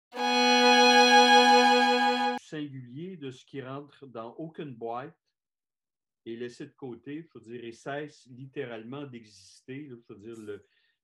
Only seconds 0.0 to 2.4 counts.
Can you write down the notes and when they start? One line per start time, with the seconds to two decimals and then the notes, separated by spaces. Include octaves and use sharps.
0.19 B3 G#5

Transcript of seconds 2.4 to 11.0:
singulier, de ce qui rentre dans aucune boîte, est laissé de côté, dire, et cesse littéralement d'exister. Dire, le,